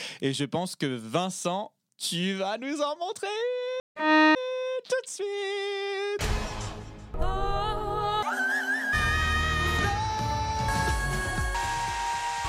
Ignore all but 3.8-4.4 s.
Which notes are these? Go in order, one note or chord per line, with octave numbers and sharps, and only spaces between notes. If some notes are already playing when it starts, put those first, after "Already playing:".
D#4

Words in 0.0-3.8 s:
Et je pense que Vincent, tu vas nous en montrer